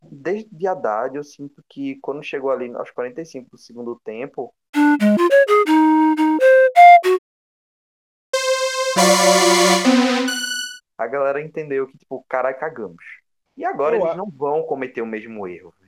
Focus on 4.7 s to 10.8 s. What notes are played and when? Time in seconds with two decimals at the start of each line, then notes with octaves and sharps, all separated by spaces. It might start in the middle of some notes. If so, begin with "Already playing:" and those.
4.75 D4
5.00 G#3
5.18 F4
5.31 C#5
5.48 G#4
5.66 D#4
6.17 D#4
6.40 C5
6.76 F5
7.04 F#4
8.33 C5
8.96 F#3 F4 D5 B5 C#6 C7
9.84 B3 C4
10.28 F#6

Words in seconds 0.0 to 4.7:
Desde Haddad, eu sinto que quando chegou ali aos 45 do segundo tempo,